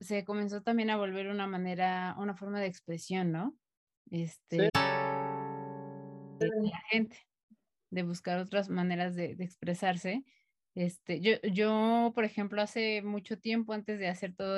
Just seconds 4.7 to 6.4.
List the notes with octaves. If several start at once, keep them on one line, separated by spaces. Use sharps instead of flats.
C#3 F#3 G3 C#4 A4 A5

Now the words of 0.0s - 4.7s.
se, comenzó también a volver una manera, una forma de expresión, ¿no? Este,